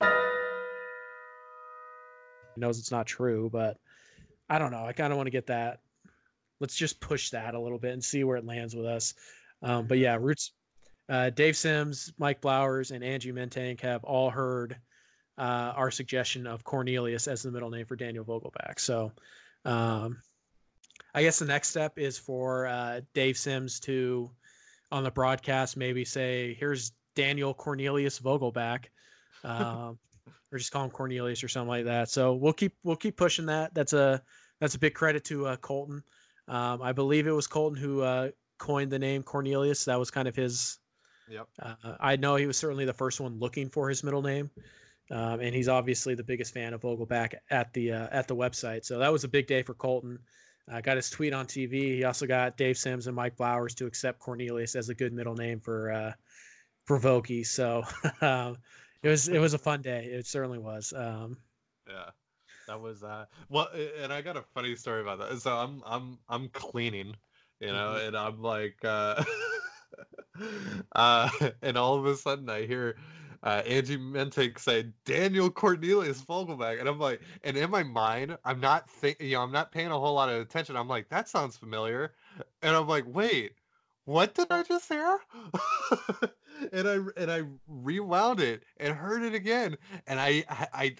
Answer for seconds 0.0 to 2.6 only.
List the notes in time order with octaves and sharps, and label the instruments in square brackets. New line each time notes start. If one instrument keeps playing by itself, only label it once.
[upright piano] B4 D#5 D#6 F6 A6 A#6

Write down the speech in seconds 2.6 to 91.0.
knows it's not true, but I don't know. I kind of want to get that. Let's just push that a little bit and see where it lands with us. Um, but yeah, Roots, uh, Dave Sims, Mike Blowers, and Angie Mentink have all heard uh, our suggestion of Cornelius as the middle name for Daniel Vogelbach. So um, I guess the next step is for uh, Dave Sims to, on the broadcast, maybe say, "Here's Daniel Cornelius Vogelbach," um, or just call him Cornelius or something like that. So we'll keep we'll keep pushing that. That's a that's a big credit to uh, Colton. Um, I believe it was Colton who uh, coined the name Cornelius. That was kind of his. Yep. Uh, I know he was certainly the first one looking for his middle name, um, and he's obviously the biggest fan of Vogelbach at the uh, at the website. So that was a big day for Colton. Uh, got his tweet on TV. He also got Dave Sims and Mike Blowers to accept Cornelius as a good middle name for uh, for Vokey. So um, it was it was a fun day. It certainly was. Um, Yeah. That was uh well and I got a funny story about that. So I'm I'm I'm cleaning, you know, Mhm. and I'm like uh uh and all of a sudden I hear uh Angie Mentink said Daniel Cornelius Vogelbach and I'm like and in my mind I'm not think you know I'm not paying a whole lot of attention. I'm like that sounds familiar. And I'm like wait what did I just hear? and I and I rewound it and heard it again, and I I